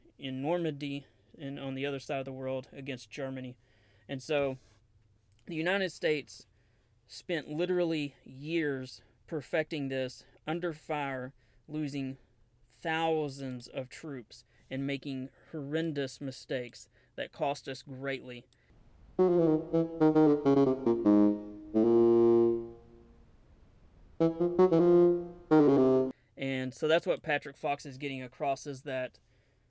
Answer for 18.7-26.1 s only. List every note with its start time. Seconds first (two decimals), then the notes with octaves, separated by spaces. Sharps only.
19.19 F#3
19.29 F3
19.38 E3
19.47 D#3
19.73 E3
20.00 D#3
20.15 D#3
20.27 D3
20.45 C#3
20.56 C#3
20.66 C3
20.86 A#2
21.05 G#2
21.75 A2
21.84 A#2
24.20 E3
24.40 F3
24.59 F#3
24.72 E3
24.79 F3
25.51 D#3
25.60 D3
25.68 C#3
25.77 C3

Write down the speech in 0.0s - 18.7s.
in Normandy and on the other side of the world against Germany. And so the United States spent literally years perfecting this under fire, losing thousands of troops and making horrendous mistakes that cost us greatly.